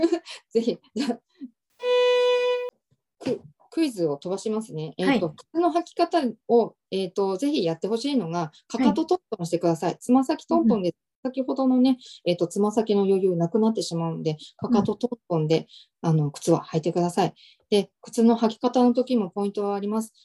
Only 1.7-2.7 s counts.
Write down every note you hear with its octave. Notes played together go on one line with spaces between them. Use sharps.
B4